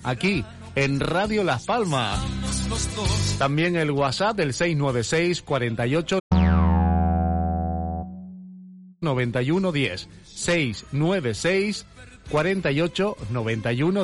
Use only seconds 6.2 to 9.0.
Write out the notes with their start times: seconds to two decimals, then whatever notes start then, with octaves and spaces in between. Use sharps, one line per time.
6.32 E2 F#3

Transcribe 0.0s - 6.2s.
aquí en Radio Las Palmas. También el WhatsApp del 696 48